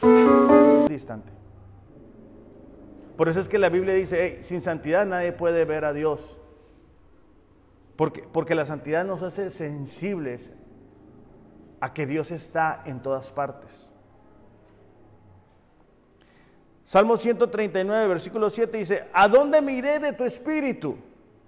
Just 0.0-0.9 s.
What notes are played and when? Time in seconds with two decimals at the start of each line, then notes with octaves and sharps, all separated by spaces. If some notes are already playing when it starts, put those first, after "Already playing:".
0.03 B3 A4
0.26 C#4 G#4
0.49 D4 G#4
0.65 A4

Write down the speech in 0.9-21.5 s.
distante. Por eso es que la Biblia dice, sin santidad nadie puede ver a Dios. Porque, porque la santidad nos hace sensibles a que Dios está en todas partes. Salmo 139, versículo 7 dice, ¿a dónde me iré de tu espíritu?